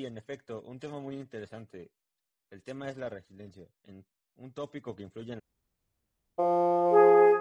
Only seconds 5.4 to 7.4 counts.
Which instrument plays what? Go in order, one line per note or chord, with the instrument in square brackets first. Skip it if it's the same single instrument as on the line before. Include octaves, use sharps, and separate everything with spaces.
[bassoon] F3
[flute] G#4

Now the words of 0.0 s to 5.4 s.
en efecto, un tema muy interesante. El tema es la resiliencia, un tópico que influye en